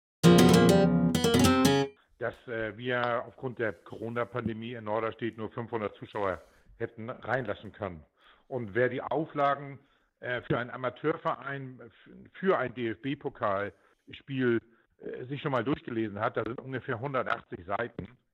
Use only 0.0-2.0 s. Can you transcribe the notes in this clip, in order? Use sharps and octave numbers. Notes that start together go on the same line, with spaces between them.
E2 A#2 C#3 F3 A#3
B2 B3
A3
A#2 A#3
G3
B3
A#3
B2 B3
C#4
C3 C4
C#3 C#4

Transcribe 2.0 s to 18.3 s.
dass äh, wir aufgrund der Corona-Pandemie in Norderstedt nur 500 Zuschauer hätten reinlassen können. Und wer die Auflagen äh, für einen Amateurverein, für ein DFB-Pokalspiel äh, sich schon mal durchgelesen hat, da sind ungefähr 180 Seiten,